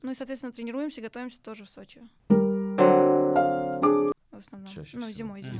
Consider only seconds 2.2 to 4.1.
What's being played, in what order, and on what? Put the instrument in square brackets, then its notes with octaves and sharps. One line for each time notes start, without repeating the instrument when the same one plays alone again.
[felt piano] G3 A#4
[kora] D3 F#3 C4
[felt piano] F5
D4 G#4 D6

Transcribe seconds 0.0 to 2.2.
Ну и, соответственно, тренируемся, готовимся тоже в Сочи